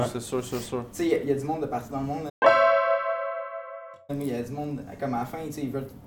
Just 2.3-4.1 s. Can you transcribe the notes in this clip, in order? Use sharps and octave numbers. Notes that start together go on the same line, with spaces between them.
C5 C#5 E5